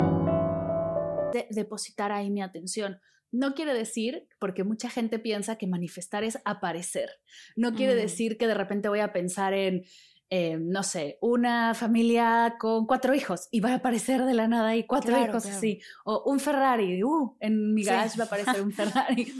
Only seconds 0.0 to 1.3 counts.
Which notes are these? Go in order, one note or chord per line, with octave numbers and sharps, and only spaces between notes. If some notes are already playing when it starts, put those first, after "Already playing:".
Already playing: G#1 F#2 E3 F#5
E5
E5
D5
D5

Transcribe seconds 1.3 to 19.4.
de depositar ahí mi atención. No quiere decir, porque mucha gente piensa que manifestar es aparecer. No quiere decir que de repente voy a pensar en, eh, no sé, una familia con cuatro hijos y va a aparecer de la nada y cuatro hijos así. O un Ferrari, uh, en mi garage va a aparecer un Ferrari.